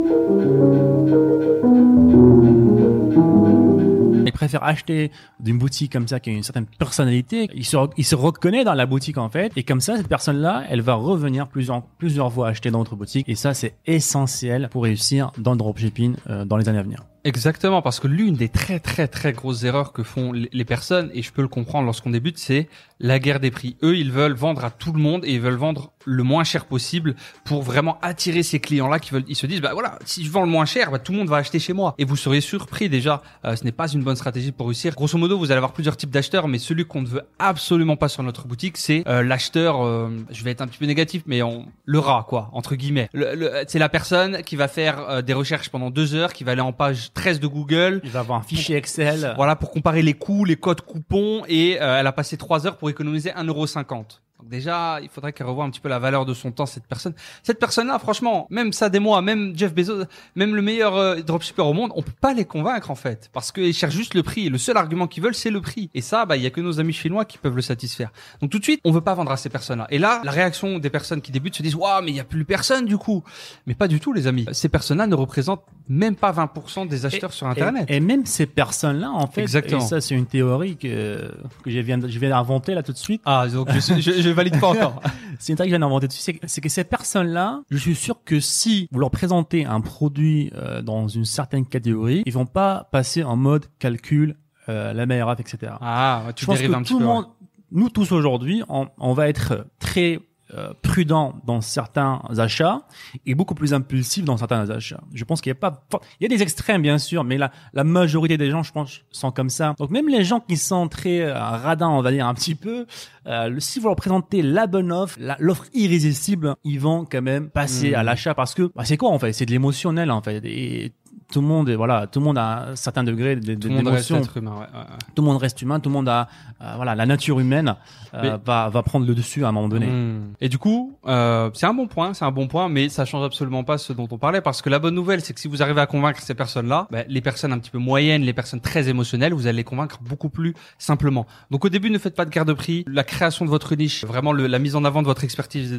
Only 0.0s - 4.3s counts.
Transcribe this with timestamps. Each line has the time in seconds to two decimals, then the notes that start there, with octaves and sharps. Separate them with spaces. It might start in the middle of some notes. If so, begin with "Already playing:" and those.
Already playing: E4
0.10 A#4
0.27 G3
0.44 C#3
0.60 C#4
0.78 C#4
0.94 D#4
1.12 A#4
1.28 A#4
1.46 A#4
1.63 B3
1.80 B3
1.97 E2
2.13 B2
2.31 A#2
2.47 A#2
2.65 G#3
2.82 A#4
2.98 D#4
3.16 E3
3.33 G#2
3.50 B3
3.66 G3
3.83 G3
4.00 A#2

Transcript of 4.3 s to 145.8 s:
Ils préfèrent acheter d'une boutique comme ça qui a une certaine personnalité. Il se, il se reconnaît dans la boutique en fait. Et comme ça, cette personne-là, elle va revenir plusieurs, plusieurs fois acheter dans votre boutique. Et ça, c'est essentiel pour réussir dans le dropshipping euh, dans les années à venir. Exactement, parce que l'une des très très très grosses erreurs que font les personnes, et je peux le comprendre lorsqu'on débute, c'est la guerre des prix. Eux, ils veulent vendre à tout le monde et ils veulent vendre le moins cher possible pour vraiment attirer ces clients-là qui veulent. Ils se disent, bah voilà, si je vends le moins cher, bah tout le monde va acheter chez moi. Et vous seriez surpris déjà. euh, ce n'est pas une bonne stratégie pour réussir. Grosso modo, vous allez avoir plusieurs types d'acheteurs, mais celui qu'on ne veut absolument pas sur notre boutique, c'est euh, l'acheteur. euh, je vais être un petit peu négatif, mais on, le rat, quoi, entre guillemets. Le- le- c'est la personne qui va faire des recherches pendant deux heures, qui va aller en page 13 de Google, Il va avoir un fichier Excel. voilà, pour comparer les coûts, les codes coupons, et euh, elle a passé trois heures pour économiser 1,50€. Donc déjà, il faudrait qu'elle revoie un petit peu la valeur de son temps, cette personne. Cette personne-là, franchement, même ça des mois, même Jeff Bezos, même le meilleur euh, dropshipper au monde, on peut pas les convaincre en fait, parce qu'ils cherchent juste le prix. Et le seul argument qu'ils veulent, c'est le prix. Et ça, bah, il y a que nos amis chinois qui peuvent le satisfaire. Donc tout de suite, on veut pas vendre à ces personnes-là. Et là, la réaction des personnes qui débutent se disent, waouh, mais il y a plus personne du coup. Mais pas du tout, les amis. Ces personnes-là ne représentent même pas 20% des acheteurs sur Internet. Et, et même ces personnes-là, en fait, Exactement. et ça c'est une théorie que, que je viens, de- je viens d'inventer là tout de suite. Ah, donc je, suis- je, je valide pas encore. C'est une théorie que je viens d'inventer dessus. C'est que, c'est que ces personnes-là, je suis sûr que si vous leur présentez un produit euh, dans une certaine catégorie, ils vont pas passer en mode calcul, euh, la meilleure offre, etc. Ah, tu je pense que un petit tout peu. le ouais. monde, nous tous aujourd'hui, on, on va être très euh, prudent dans certains achats et beaucoup plus impulsif dans certains achats. Je pense qu'il y a pas, il y a des extrêmes bien sûr, mais la, la majorité des gens, je pense, sont comme ça. Donc même les gens qui sont très euh, radins, on va dire un petit peu, euh, le- si vous leur présentez la bonne offre, l'offre irrésistible, ils vont quand même passer Mm. à l'achat parce que bah, c'est quoi en fait? C'est de l'émotionnel en fait. Et tout le monde, est- voilà, tout le monde a un certain degré de- de- Tout le monde reste d'émotion être humain. Ouais, ouais, ouais. tout le monde reste humain, tout le monde a, euh, voilà, la nature humaine euh, Mais- va, va prendre le dessus à un moment donné. Hmm. Et du coup, euh, c'est un bon point, c'est un bon point, mais ça change absolument pas ce dont on parlait parce que la bonne nouvelle, c'est que si vous arrivez à convaincre ces personnes-là, bah, les personnes un petit peu moyennes, les personnes très émotionnelles, vous allez les convaincre beaucoup plus simplement. Donc au début, ne faites pas de garde de prix. La création de votre niche, vraiment le- la mise en avant de votre expertise et